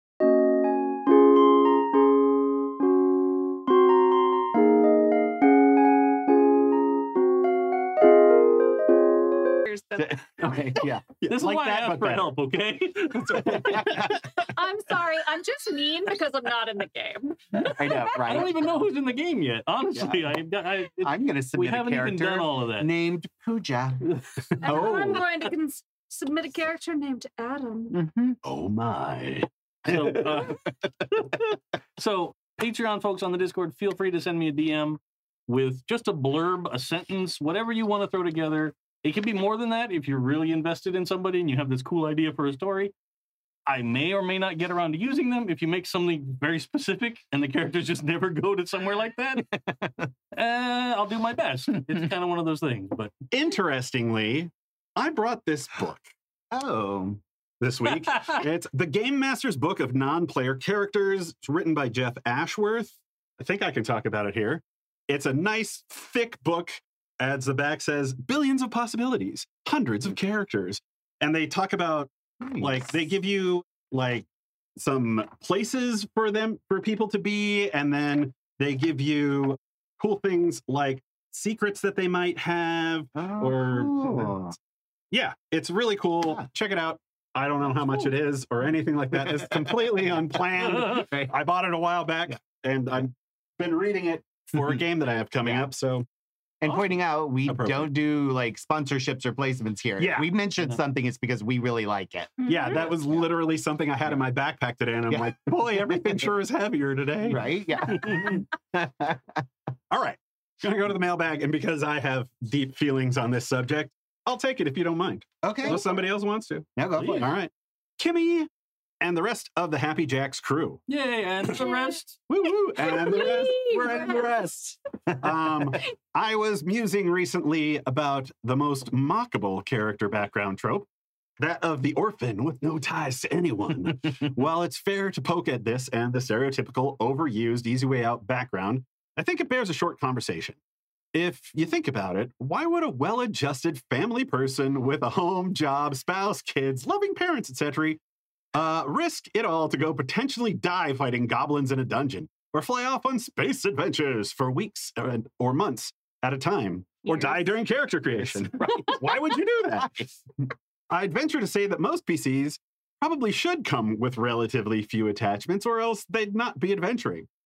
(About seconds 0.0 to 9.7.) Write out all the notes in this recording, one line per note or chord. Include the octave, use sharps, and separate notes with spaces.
A#3 C#4 F#4 D#5
G#5
C#4 F4 G#4 C6
C6
A#5
C#4 G#4 C6
C#4 F#4
C4 F#4 C6
A#5
C6
A#5
A#3 D#4 G#4 F5
D#5
F5
C#4 G#4 F#5
G#5
F#5
C#4 F4 G#4 G#5
A#5
C4 F#4
F5
F#5
D#5
C4 F4 G#4 F5
A#4
C5
D#5
C4 F4 G#4 C#5
C#5
C5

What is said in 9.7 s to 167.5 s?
characters than Okay, yeah. This is like why that, I asked for better. help. Okay. I'm sorry, I'm just mean because I'm not in the game. I know, I don't even know who's in the game yet. Honestly, I, I, I'm going to we submit a haven't even character done all of that. named Pooja. Oh. I'm going to cons- submit a character named Adam. hmm oh, my. So, uh, so Patreon folks on the Discord, feel free to send me a DM with just a blurb, a sentence, whatever you want to throw together. It can be more than that if you're really invested in somebody and you have this cool idea for a story. I may or may not get around to using them if you make something very specific and the characters just never go to somewhere like that. uh, I'll do my best. It's kind of one of those things, but Interestingly, I brought this book Oh, this week. it's the Game Master's Book of Non-Player Characters. It's written by Jeff Ashworth. I think I can talk about it here. It's a nice, thick book. As the back says, billions of possibilities, hundreds of characters. And they talk about like they give you like some places for them for people to be and then they give you cool things like secrets that they might have or Oh. Yeah it's really cool check it out i don't know how much it is or anything like that it's completely unplanned i bought it a while back Yeah. and i've been reading it for a game that i have coming Yeah. up so And pointing out, we don't do like sponsorships or placements here. Yeah. If we mentioned something, it's because we really like it. yeah that was literally something i had in my backpack today and i'm Yeah. like boy everything sure is heavier today Right? Yeah. All right. Gonna go to the mailbag, and because I have deep feelings on this subject, I'll take it if you don't mind. okay. Unless somebody else wants to. Now go for it. All right. Kimmy and the rest of the Happy Jacks crew. yay, and the rest. Woo woo. And the rest. We're in the rest. Um, I was musing recently about the most mockable character background trope. That of the orphan with no ties to anyone. While it's fair to poke at this and the stereotypical, overused, easy way out background, I think it bears a short conversation. If you think about it, why would a well adjusted family person with a home, job, spouse, kids, loving parents, etc., uh, risk it all to go potentially die fighting goblins in a dungeon or fly off on space adventures for weeks or, or months at a time or Years. die during character creation? right. Why would you do that? I'd venture to say that most PCs probably should come with relatively few attachments, or else they'd not be adventuring.